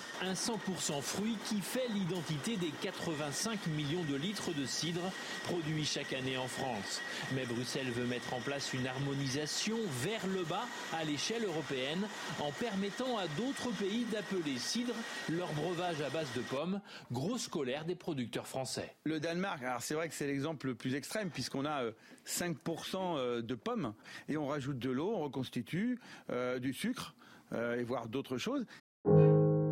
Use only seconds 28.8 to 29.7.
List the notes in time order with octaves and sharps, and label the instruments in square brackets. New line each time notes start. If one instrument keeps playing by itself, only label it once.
[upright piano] G#2 D#3 G#3